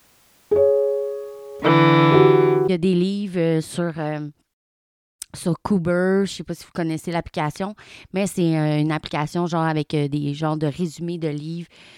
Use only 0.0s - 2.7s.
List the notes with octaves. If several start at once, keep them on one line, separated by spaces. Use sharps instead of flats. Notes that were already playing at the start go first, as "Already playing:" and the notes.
G#4 C#5
D3 E3
F#4 G4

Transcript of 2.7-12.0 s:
y a des livres sur, sur Cooper, je sais pas si vous connaissez l'application, mais c'est euh, une application genre avec euh, des genres de résumés de livres